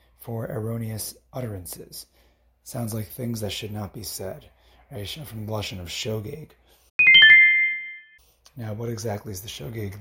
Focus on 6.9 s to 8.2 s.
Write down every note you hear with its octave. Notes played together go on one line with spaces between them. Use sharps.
D#7
C7
G7
A6
C7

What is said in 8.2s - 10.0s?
Now, what exactly is the shogeg